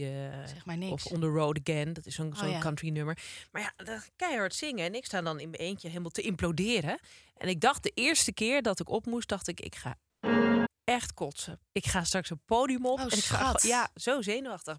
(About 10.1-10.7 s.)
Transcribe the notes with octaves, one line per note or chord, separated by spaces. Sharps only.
G#1 F#2 C#3 G#3 A#3 C4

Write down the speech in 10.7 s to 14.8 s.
echt kotsen. Ik ga straks een podium op. Oh, en ik ga, ja, zo zenuwachtig.